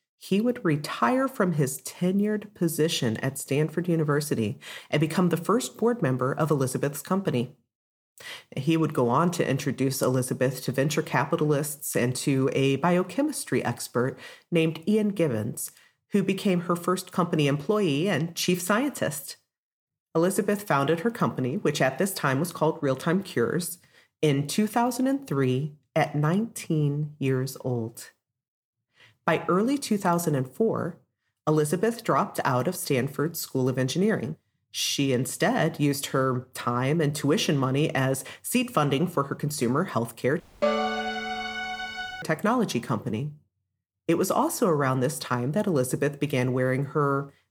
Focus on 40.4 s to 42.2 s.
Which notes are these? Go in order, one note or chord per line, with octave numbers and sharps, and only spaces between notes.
A3 C#5 D5 F#5 D6